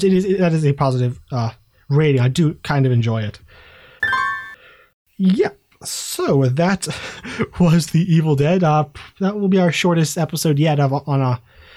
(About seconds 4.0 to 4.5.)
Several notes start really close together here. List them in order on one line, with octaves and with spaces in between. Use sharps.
A6 G6 C6 C#6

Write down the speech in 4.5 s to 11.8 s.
Yeah. So that was the Evil Dead. Uh, that will be our shortest episode yet of, on a